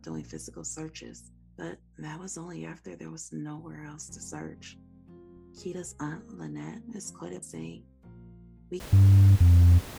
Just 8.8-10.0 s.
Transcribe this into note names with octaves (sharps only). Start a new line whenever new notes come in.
G2
F2